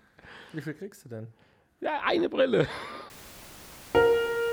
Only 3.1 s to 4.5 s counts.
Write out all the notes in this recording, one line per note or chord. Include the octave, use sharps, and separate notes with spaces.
A#4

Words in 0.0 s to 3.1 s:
Wie viel kriegst du denn? Ja, eine Brille.